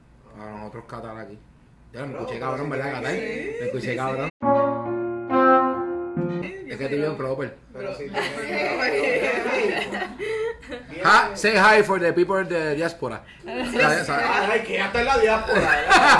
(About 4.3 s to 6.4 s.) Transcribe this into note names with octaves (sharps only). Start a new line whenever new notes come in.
A#2 C#4
F4
C4 F4
F4
F3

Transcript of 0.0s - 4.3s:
Para nosotros catar aquí. Ya me escuché cabrón, ¿verdad, Me escuché sí, cabrón.